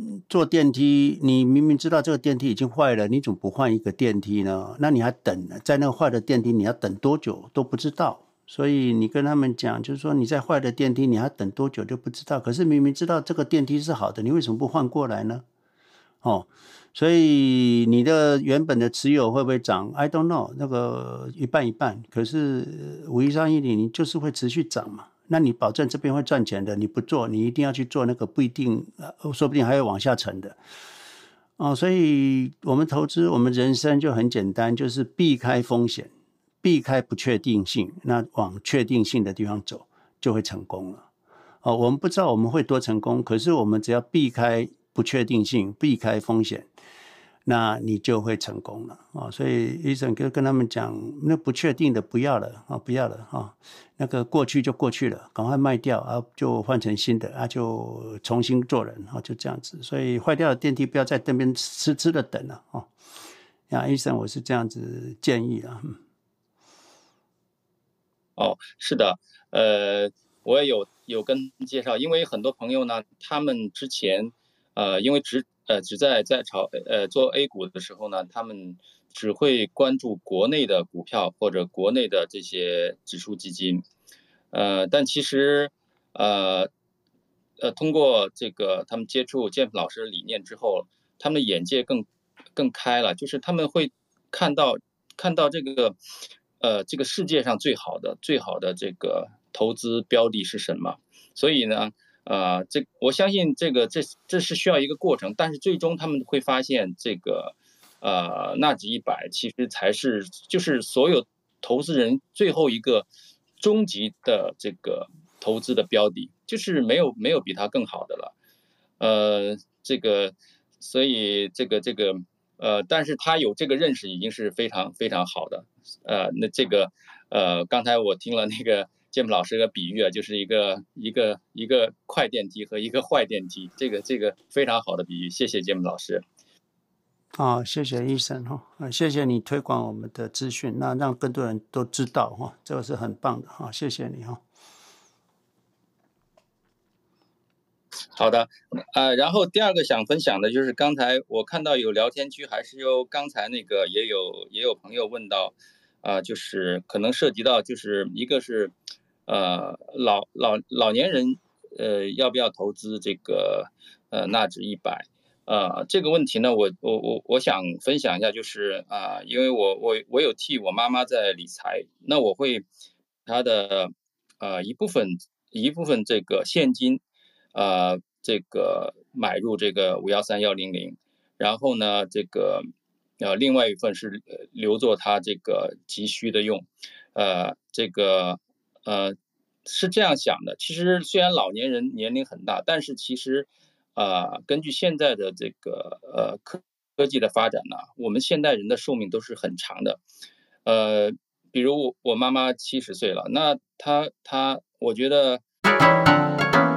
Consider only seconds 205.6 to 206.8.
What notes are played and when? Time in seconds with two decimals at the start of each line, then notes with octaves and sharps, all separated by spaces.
205.64 E4 F#4 G#4 A#4 C#5 D5
205.80 E3 G3 D#4 E4 C#5
206.06 D3 F3 C4 E5 F#5 A#5
206.38 C#5 F5
206.53 E3 A#3 B3 C#4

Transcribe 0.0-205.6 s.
坐电梯，你明明知道这个电梯已经坏了，你怎么不换一个电梯呢？那你还等？在那个坏的电梯，你要等多久都不知道。所以你跟他们讲，就是说你在坏的电梯，你还等多久就不知道。可是明明知道这个电梯是好的，你为什么不换过来呢？哦，所以你的原本的持有会不会涨？I don't know，那个一半一半。可是五一三一零，你就是会持续涨嘛。那你保证这边会赚钱的，你不做，你一定要去做那个不一定，说不定还会往下沉的，哦，所以我们投资，我们人生就很简单，就是避开风险，避开不确定性，那往确定性的地方走，就会成功了。哦，我们不知道我们会多成功，可是我们只要避开不确定性，避开风险。那你就会成功了啊！所以医生就跟他们讲，那不确定的不要了啊，不要了啊！那个过去就过去了，赶快卖掉啊，就换成新的啊，就重新做人啊，就这样子。所以坏掉的电梯不要在那边痴痴的等了啊！呀，医生，我是这样子建议啊。哦，是的，呃，我也有有跟介绍，因为很多朋友呢，他们之前呃，因为只。呃，只在在炒呃做 A 股的时候呢，他们 只会关注国内的股票或者国内的这些指数基金，呃，但其实呃呃通过这个他们接触建甫老师的理念之后，他们的眼界更更开了，就是他们会看到看到这个呃这个世界上最好的最好的这个投资标的是什么，所以呢。呃，这我相信这个这这是需要一个过程，但是最终他们会发现，这个呃纳指一百其实才是就是所有投资人最后一个终极的这个投资的标的，就是没有没有比它更好的了。呃，这个所以这个这个呃，但是他有这个认识已经是非常非常好的。呃，那这个呃，刚才我听了那个。建甫老师的比喻啊，就是一个一个一个快电梯和一个坏电梯，这个这个非常好的比喻，谢谢建甫老师。好，谢谢医生哈，谢谢你推广我们的资讯，那让更多人都知道哈，这个是很棒的哈，谢谢你哈。好的，呃，然后第二个想分享的就是刚才我看到有聊天区，还是有刚才那个也有也有朋友问到。啊、呃，就是可能涉及到，就是一个是，呃，老老老年人，呃，要不要投资这个，呃，纳指一百？呃，这个问题呢，我我我我想分享一下，就是啊、因为我我我有替我妈妈在理财，那我会她的呃一部分一部分这个现金，呃，这个买入这个五幺三幺零零，然后呢，这个。呃，另外一份是留作他这个急需的用，呃，这个呃是这样想的。其实虽然老年人年龄很大，但是其实、呃，根据现在的这个呃科科技的发展呢，我们现代人的寿命都是很长的。呃，比如我我妈妈七十岁了，那她她，我觉得